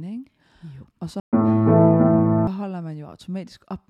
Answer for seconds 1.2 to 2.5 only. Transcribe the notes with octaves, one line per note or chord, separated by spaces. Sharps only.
A2
E3 A3 E4
A2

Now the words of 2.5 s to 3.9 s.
holder man jo automatisk op